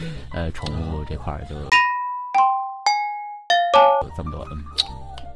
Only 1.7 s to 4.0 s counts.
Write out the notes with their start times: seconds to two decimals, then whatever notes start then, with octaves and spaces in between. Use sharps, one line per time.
1.72 B5 A#6 D#7 F7
2.35 G5 C6
2.86 G#5
3.50 F5 A6
3.74 C#5 G#5 A5 D6